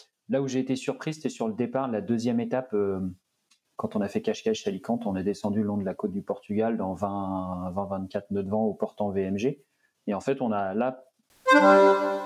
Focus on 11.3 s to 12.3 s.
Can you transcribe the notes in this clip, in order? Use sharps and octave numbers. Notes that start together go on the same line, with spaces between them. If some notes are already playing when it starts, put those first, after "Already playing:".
C5
D4
G3